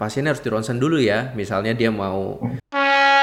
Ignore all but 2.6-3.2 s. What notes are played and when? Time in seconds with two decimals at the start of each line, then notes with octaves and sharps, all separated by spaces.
2.75 C#4